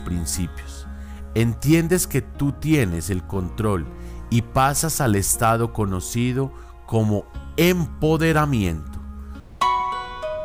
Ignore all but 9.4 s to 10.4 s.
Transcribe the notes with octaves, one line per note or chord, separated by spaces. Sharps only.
F#4 B5 C#6
B4
D#5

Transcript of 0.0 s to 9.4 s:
principios, entiendes que tú tienes el control y pasas al estado conocido como empoderamiento,